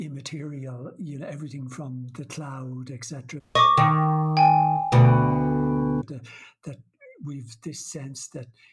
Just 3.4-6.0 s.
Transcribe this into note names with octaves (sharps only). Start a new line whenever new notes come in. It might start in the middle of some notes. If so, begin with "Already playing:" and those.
D#5 C#6 D6
D#3
G5 G#5
D2 B2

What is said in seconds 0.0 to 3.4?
immaterial. You know, everything from the cloud, etc.